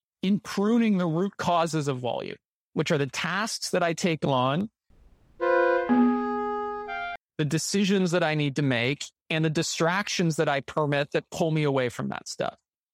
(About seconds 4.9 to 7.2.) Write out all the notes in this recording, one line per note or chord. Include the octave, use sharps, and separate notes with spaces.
F4 B4 C5
B3 G#4
F5 G5